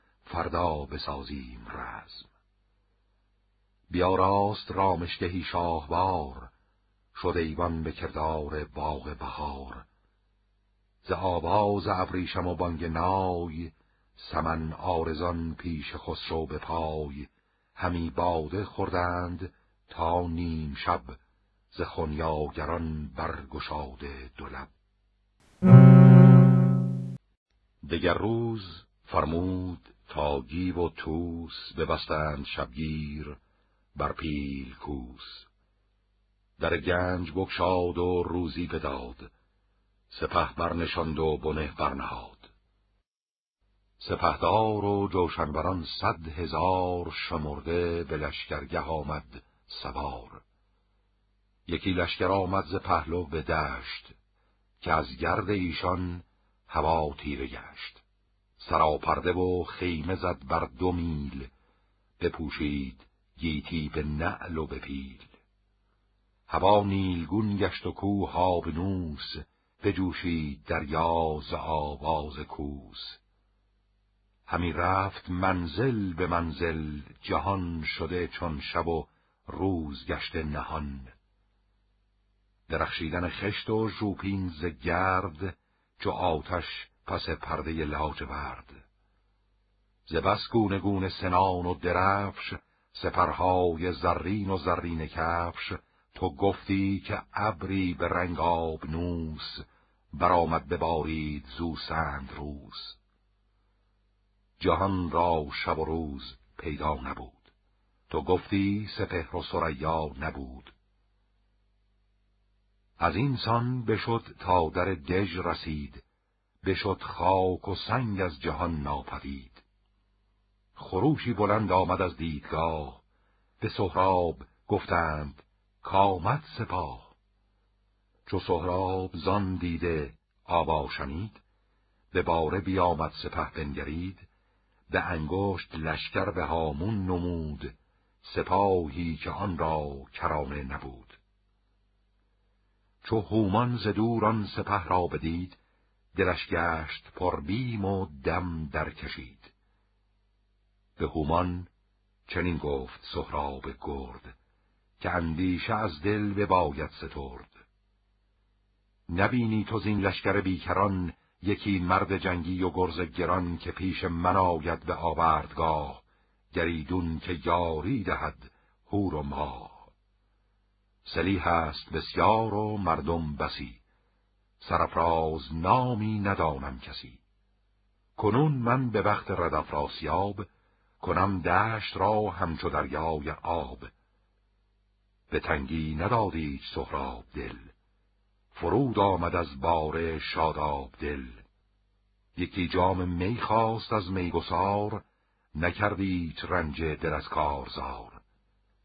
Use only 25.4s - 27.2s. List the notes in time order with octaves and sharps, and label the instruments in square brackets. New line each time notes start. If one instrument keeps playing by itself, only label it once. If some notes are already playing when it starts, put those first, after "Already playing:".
[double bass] C3 F#3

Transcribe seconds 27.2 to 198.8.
دگر روز فرمود تا گیو و توس ببستند شبگیر بر پیل کوس. در گنج بکشاد و روزی بداد سپه برنشاند و بنه برنهاد. سپهدار و جوشنبران صد هزار شمرده به لشکرگه آمد سوار. یکی لشکر آمد ز پهلو به دشت که از گرد ایشان هوا تیره گشت. سراپرده و خیمه زد بر دو میل بپوشید گیتی به نعل و به پیل. هوا نیلگون گشت و کوه آبنوس بجوشید دریا ز آواز کوس. همی رفت منزل به منزل جهان شده چون شب و روز گشت نهان. درخشیدن خشت و ژوپین ز گرد چو آتش پس پرده لاجورد. ز بس گونه گونه سنان و درفش سپرهای زرین و زرین کفش تو گفتی که ابری به رنگ آبنوس برآمد ببارید زو سند روز جهان را شب و روز پیدا نبود. تو گفتی سپهر و سریا نبود. از این سان بشد تا در دژ رسید بشد خاک و سنگ از جهان ناپدید. خروشی بلند آمد از دیدگاه به سهراب گفتند کامد سپاه. چو سهراب زان دیده آوا شنید به باره بیامد سپه بنگرید به انگشت لشکر به هامون نمود سپاهی که آن را کرانه نبود. چو هومان ز دور سپه را بدید دلش گشت پر بیم و دم در کشید به هومان چنین گفت سهراب گرد که اندیشه از دل بباید سترد. نبینی تو زین لشکر بیکران یکی مرد جنگی و گرز گران که پیش من آید به آوردگاه گریدون که یاری دهد هور و ماه سلی هست بسیار و مردم بسی. سرفراز نامی ندانم کسی. کنون من به وقت ردفراسیاب کنم دشت را همچو دریای آب. به تنگی ندادیش سهراب دل. فرود آمد از بار شاداب دل. یکی جام می خواست از میگسار نکردیت رنج دل از کارزار.